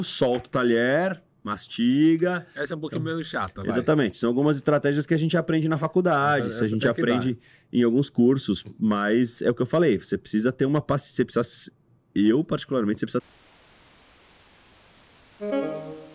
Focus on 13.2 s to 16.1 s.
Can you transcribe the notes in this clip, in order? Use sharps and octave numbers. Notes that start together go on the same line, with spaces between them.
G#3
C#4
D#3